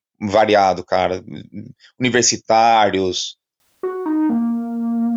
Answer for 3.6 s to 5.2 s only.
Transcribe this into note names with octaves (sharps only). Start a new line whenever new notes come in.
F#4
D#4
A#3